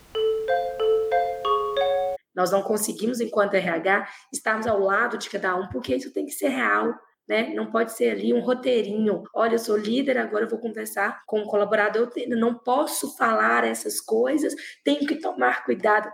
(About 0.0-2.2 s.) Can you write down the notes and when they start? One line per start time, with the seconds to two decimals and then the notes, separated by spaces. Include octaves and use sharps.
0.15 A4
0.48 C5 F5
0.80 A4
1.12 C5 F5
1.45 G#4 C#6
1.77 C#5 F#5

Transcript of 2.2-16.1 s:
Nós não conseguimos, enquanto RH, estarmos ao lado de cada um, porque isso tem que ser real, né? Não pode ser ali um roteirinho. Olha, eu sou líder, agora eu vou conversar com o colaborador, eu não posso falar essas coisas, tenho que tomar cuidado.